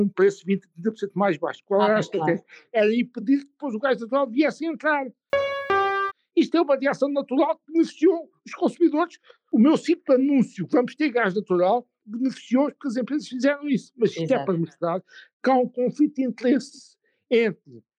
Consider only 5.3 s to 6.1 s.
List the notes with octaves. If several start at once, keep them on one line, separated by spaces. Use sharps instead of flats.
C#5
G4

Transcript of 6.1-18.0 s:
Isto é uma reação natural que beneficiou os consumidores. O meu simples anúncio, vamos ter gás natural, beneficiou porque as empresas fizeram isso. Mas isto Exato. é para mostrar que há um conflito de interesse entre